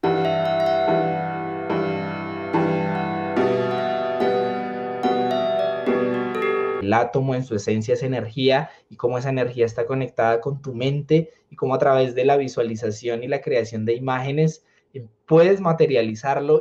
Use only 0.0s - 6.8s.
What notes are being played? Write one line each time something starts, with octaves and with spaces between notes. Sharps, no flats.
G2 E3 G3 F#5
E5
F#5
E5
F#5
G2 E3 G3
G2 E3 G3
G2 E3 G3 G5
F#5
B2 G3 B3 E5
F#5
E5
B2 G3 B3 F#5
B2 G3 B3 F#5
E5
D5
B2 G3 B3 G4
F#4
A4
G4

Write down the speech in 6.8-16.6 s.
el átomo en su esencia es energía y cómo esa energía está conectada con tu mente y cómo a través de la visualización y la creación de imágenes eh, puedes materializarlo